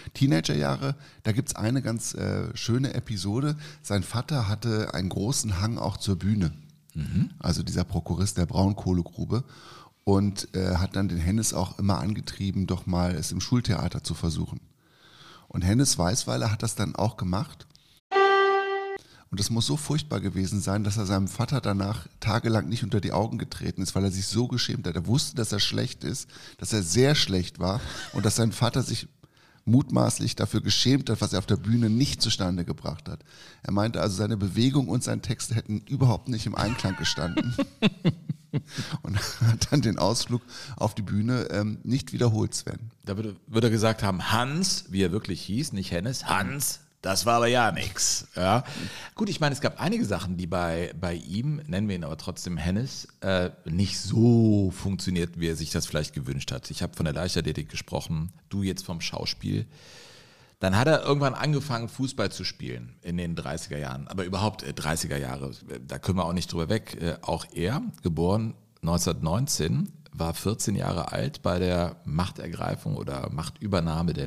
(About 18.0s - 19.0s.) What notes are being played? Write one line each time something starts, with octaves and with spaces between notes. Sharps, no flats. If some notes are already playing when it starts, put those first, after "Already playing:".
G4